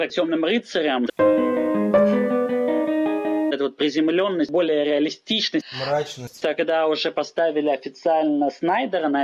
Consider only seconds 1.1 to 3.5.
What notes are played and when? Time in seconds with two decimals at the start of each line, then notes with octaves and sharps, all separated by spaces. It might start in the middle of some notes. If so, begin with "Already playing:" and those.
1.19 D#4 C5
1.38 B3
1.57 D#4
1.75 G#3
1.94 G#3 D5
2.13 B3
2.31 B3
2.49 B3
2.68 D#4
2.87 D#4
3.06 G#4
3.25 D#4